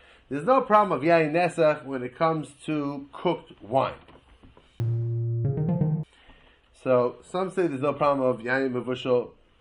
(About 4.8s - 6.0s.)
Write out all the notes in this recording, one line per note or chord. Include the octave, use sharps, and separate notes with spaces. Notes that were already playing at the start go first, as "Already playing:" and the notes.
Already playing: A#2
C#3
D#3
F3
D#3